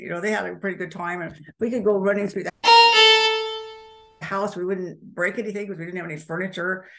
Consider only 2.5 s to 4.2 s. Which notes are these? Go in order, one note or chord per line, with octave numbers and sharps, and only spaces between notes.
A#4
A4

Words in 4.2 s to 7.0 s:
house. We wouldn't break anything because we didn't have any furniture.